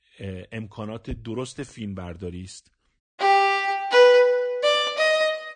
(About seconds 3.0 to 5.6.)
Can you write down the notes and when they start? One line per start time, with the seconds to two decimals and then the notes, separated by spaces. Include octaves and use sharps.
3.20 G4
3.91 B4
4.63 D5
4.98 D#5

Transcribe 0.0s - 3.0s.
امکانات درست فیلم برداری است